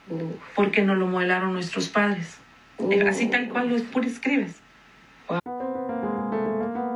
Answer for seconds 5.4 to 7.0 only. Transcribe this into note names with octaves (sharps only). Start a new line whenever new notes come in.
B3
C4
B3
A#3
G#3
G#3
A3
A3
A#3
B3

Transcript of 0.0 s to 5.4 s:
Porque no lo modelaron nuestros padres. Así tal cual lo escribes.